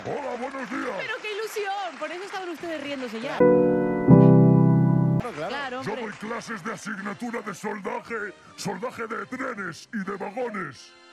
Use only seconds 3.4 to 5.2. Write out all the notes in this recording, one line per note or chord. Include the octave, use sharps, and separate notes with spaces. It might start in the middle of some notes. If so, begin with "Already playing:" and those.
Already playing: D3 F#3 A#3 B4
C3 E3 G3